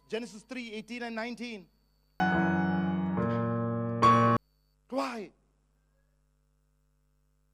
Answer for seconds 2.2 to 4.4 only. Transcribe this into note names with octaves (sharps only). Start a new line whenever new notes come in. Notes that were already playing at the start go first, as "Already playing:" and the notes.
Already playing: F#2 E3 F#5 G#5
F#2 E3
A#2
A#2 C#6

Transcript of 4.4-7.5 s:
Why?